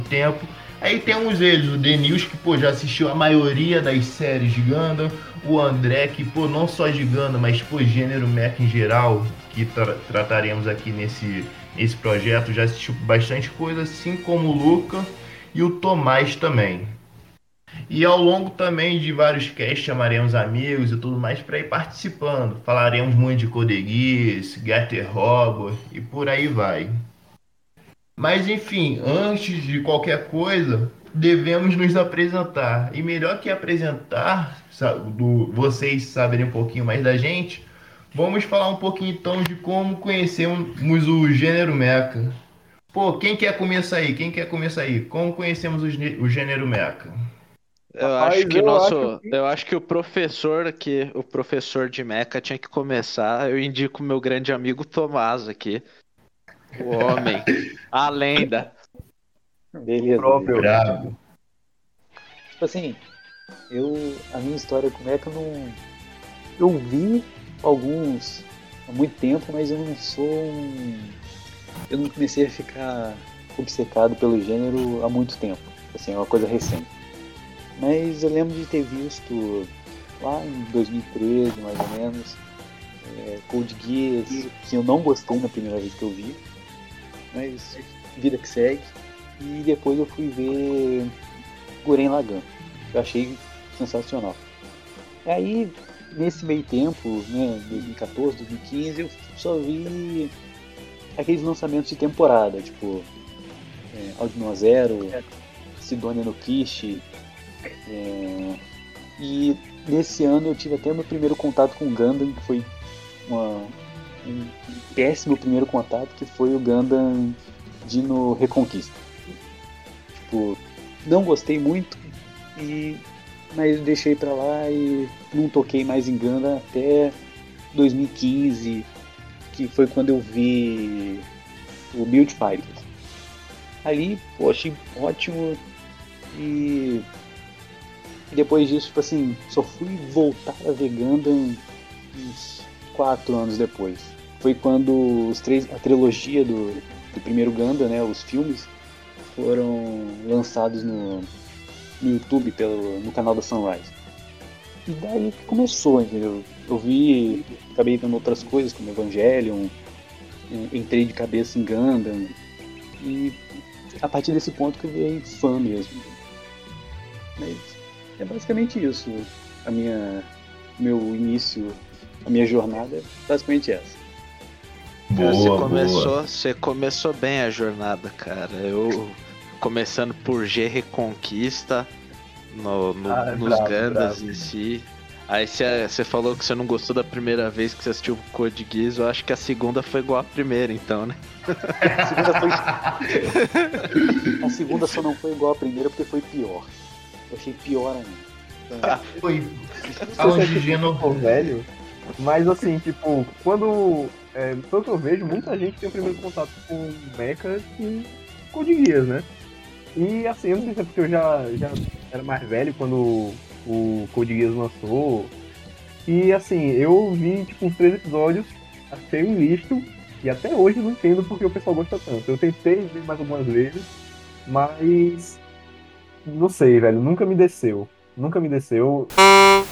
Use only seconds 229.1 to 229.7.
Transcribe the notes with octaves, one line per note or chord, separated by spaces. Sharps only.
G3